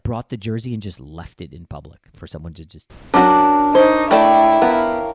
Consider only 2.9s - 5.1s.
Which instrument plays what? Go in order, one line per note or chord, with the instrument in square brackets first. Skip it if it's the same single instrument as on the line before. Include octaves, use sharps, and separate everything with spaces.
[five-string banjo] F#3 C#4 F#4 [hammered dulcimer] D4 A#4
[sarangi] D#4 [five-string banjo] C5 [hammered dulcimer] C#5
[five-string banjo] A3 D5 A5 [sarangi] E4 [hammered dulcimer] G5
[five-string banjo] B3 [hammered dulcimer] A#4 F5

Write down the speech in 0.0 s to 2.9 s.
brought the jersey and just left it in public for someone to just